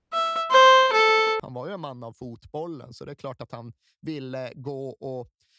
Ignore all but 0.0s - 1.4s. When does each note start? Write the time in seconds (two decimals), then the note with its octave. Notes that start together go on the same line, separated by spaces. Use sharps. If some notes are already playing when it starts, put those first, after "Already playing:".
0.13 E5
0.51 C5
0.92 A4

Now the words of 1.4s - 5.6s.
Han var ju en man av fotbollen, så det är klart att han ville gå och